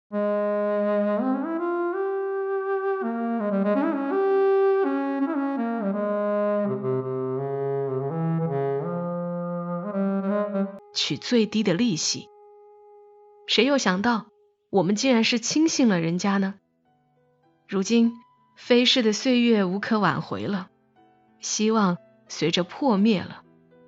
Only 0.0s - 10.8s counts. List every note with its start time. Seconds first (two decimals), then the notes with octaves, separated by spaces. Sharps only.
0.13 G#3
1.21 C4
1.34 C#4
1.45 E4
1.59 F4
1.95 G4
3.03 A#3
3.40 G#3
3.51 G3
3.64 G#3
3.75 C#4
3.84 E4
3.94 C#4
4.12 G4
4.85 C#4
5.21 C#4
5.27 E4
5.36 C#4
5.58 A#3
5.82 G3
5.93 G#3
6.67 C3
6.81 C3
7.02 C3
7.39 C#3
7.90 C3
8.01 C#3
8.11 E3
8.40 E3
8.47 C#3
8.84 F3
9.85 G#3
9.93 G3
10.22 G3
10.30 G#3
10.54 G3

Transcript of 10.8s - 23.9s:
取最低的利息。谁又想到，我们竟然是轻信了人家呢？如今飞逝的岁月无可挽回了，希望随着破灭了，